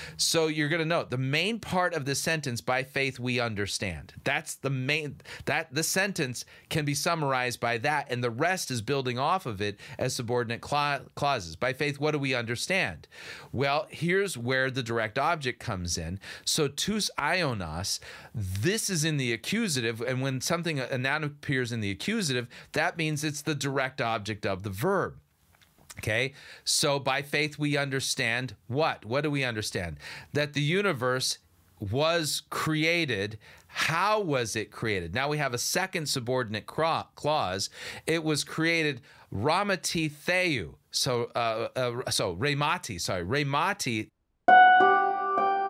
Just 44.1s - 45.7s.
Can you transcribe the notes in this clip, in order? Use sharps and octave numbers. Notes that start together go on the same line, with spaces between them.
F#5
G4
G5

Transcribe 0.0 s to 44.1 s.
So you're going to note the main part of the sentence by faith we understand. That's the main that the sentence can be summarized by that and the rest is building off of it as subordinate clauses. By faith what do we understand? Well, here's where the direct object comes in. So tous ionos, this is in the accusative and when something a noun appears in the accusative, that means it's the direct object of the verb. Okay, so by faith we understand what? What do we understand? That the universe was created. How was it created? Now we have a second subordinate clause. It was created ramati theu. So, uh, uh, so remati, sorry, remati